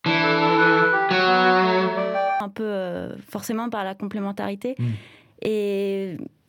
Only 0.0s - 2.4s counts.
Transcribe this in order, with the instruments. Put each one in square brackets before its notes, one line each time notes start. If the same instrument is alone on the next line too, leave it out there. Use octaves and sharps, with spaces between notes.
[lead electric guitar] E3 [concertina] D4
[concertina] A4
A4
B4
B4
G4
[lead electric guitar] F#3 [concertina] F#4
[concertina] B3
F#4
A3
A3
D5
G5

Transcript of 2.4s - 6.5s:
un peu euh, forcément par la complémentarité. Mm. Et